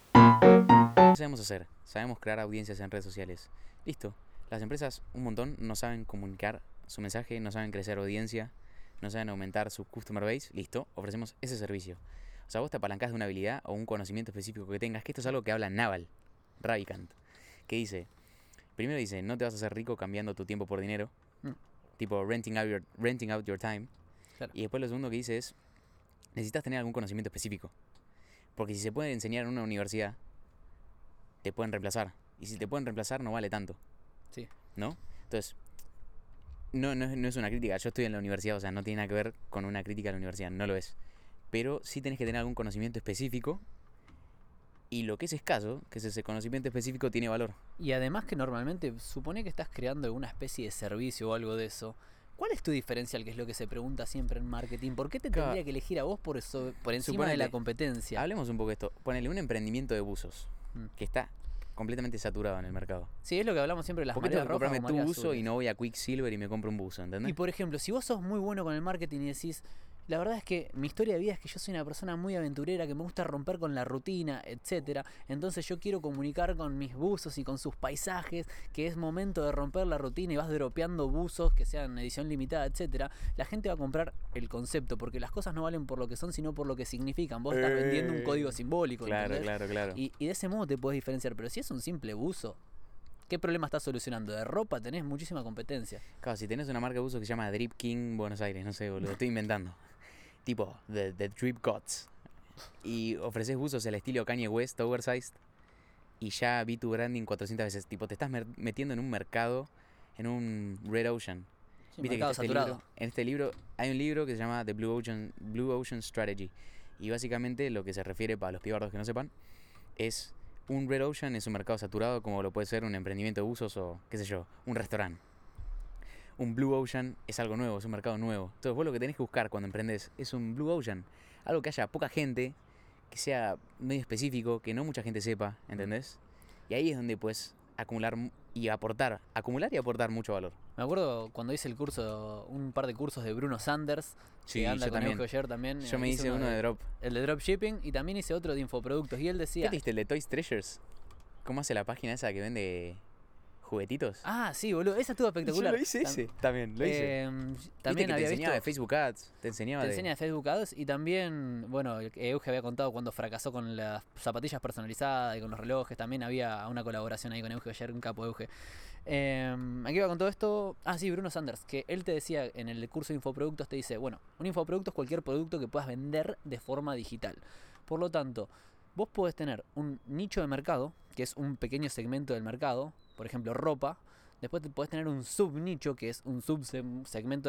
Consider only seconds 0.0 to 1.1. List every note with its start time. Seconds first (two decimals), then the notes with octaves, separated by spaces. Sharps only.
0.15 A#2 B5
0.42 F#3 A#3
0.69 A#2 A#5
0.97 F#3 A5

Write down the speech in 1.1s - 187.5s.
sabemos hacer? Sabemos crear audiencias en redes sociales. Listo. Las empresas, un montón, no saben comunicar su mensaje, no saben crecer audiencia, no saben aumentar su customer base, listo, ofrecemos ese servicio. O sea, vos te apalancás de una habilidad o un conocimiento específico que tengas, que esto es algo que habla Naval, Ravikant, que dice, primero dice, no te vas a hacer rico cambiando tu tiempo por dinero, Mm. tipo renting out your, renting out your time. Claro. Y después lo segundo que dice es, necesitas tener algún conocimiento específico. Porque si se puede enseñar en una universidad, te pueden reemplazar. Y si te pueden reemplazar, no vale tanto, Sí. ¿no? Entonces, no, no, es- no es una crítica. Yo estoy en la universidad, o sea, no tiene nada que ver con una crítica a la universidad, no lo es. Pero sí tenés que tener algún conocimiento específico. Y lo que es escaso, que es ese conocimiento específico, tiene valor. Y además que normalmente supone que estás creando una especie de servicio o algo de eso. ¿Cuál es tu diferencial? Que es lo que se pregunta siempre en marketing. ¿Por qué te Claro. tendría que elegir a vos por eso, por encima de la competencia? Hablemos un poco de esto. Ponele un emprendimiento de buzos, Mm. que está completamente saturado en el mercado. Sí, es lo que hablamos siempre de las ¿Por qué tengo mareas rojas comprarme tu buzo y no voy a Quicksilver y me compro un buzo, ¿entendés? Y por ejemplo, si vos sos muy bueno con el marketing y decís, la verdad es que mi historia de vida es que yo soy una persona muy aventurera, que me gusta romper con la rutina, etcétera. Entonces yo quiero comunicar con mis buzos y con sus paisajes, que es momento de romper la rutina y vas dropeando buzos que sean edición limitada, etcétera. La gente va a comprar el concepto, porque las cosas no valen por lo que son, sino por lo que significan. Vos estás vendiendo un Eh, código simbólico. Claro, ¿entendés? claro, claro. Y, y de ese modo te puedes diferenciar. Pero si es un simple buzo, ¿qué problema estás solucionando? De ropa tenés muchísima competencia. Claro, si tenés una marca de buzo que se llama Drip King Buenos Aires, no sé, boludo, estoy inventando. Tipo, The, the Drip Gods. Y ofreces buzos al estilo Kanye West, oversized. Y ya vi tu branding 400 veces. Tipo, te estás metiendo en un mercado, en un Red Ocean. Sí, Viste que este saturado. libro- en este libro hay un libro que se llama The Blue Ocean, Blue Ocean Strategy. Y básicamente lo que se refiere para los pibardos que no sepan es un Red Ocean es un mercado saturado como lo puede ser un emprendimiento de buzos o qué sé yo, un restaurante. Un Blue Ocean es algo nuevo, es un mercado nuevo. Entonces vos lo que tenés que buscar cuando emprendes es un Blue Ocean. Algo que haya poca gente, que sea medio específico, que no mucha gente sepa, ¿entendés? Y ahí es donde puedes acumular mu- y aportar, acumular y aportar mucho valor. Me acuerdo cuando hice el curso, un par de cursos de Bruno Sanders, Sí, que anda yo con también. Eugenio también. Yo me hice uno de drop. El de dropshipping y también hice otro de infoproductos. Y él ¿Qué decía. te diste el de Toys Treasures? ¿Cómo hace la página esa que vende juguetitos? Ah, sí, boludo, esa estuvo espectacular. Yo lo hice Tam- ese. También, lo hice. Eh, Viste también que te había enseñaba visto. de Facebook Ads, te enseñaba Te de... enseña de Facebook Ads y también, bueno, Euge había contado cuando fracasó con las zapatillas personalizadas y con los relojes. También había una colaboración ahí con Euge ayer, un capo Euge. Eh, aquí va con todo esto. Ah, sí, Bruno Sanders, que él te decía en el curso de infoproductos, te dice, bueno, un infoproducto es cualquier producto que puedas vender de forma digital. Por lo tanto, vos podés tener un nicho de mercado, que es un pequeño segmento del mercado, por ejemplo, ropa. Después te podés tener un subnicho, que es un subsegmento